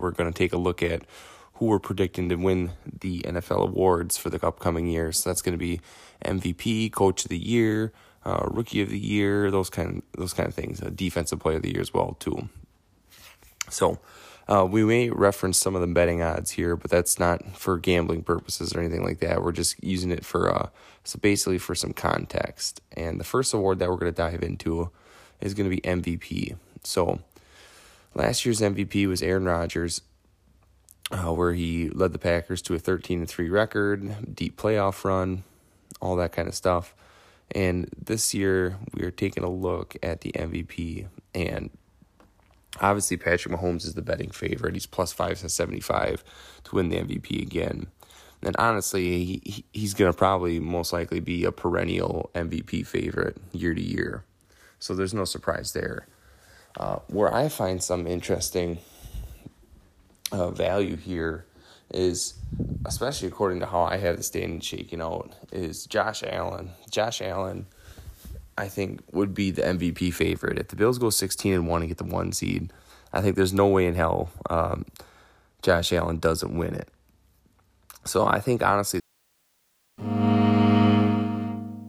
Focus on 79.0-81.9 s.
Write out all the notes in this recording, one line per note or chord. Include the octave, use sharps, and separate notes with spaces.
G#2 A#3